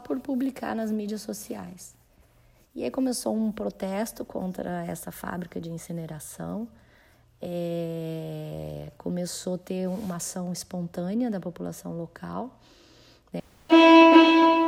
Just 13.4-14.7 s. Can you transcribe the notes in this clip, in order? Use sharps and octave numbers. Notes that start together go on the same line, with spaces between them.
E4
E4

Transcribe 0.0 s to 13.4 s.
por publicar nas mídias sociais. E aí começou um protesto contra essa fábrica de incineração. É, começou a ter uma ação espontânea da população local. Né?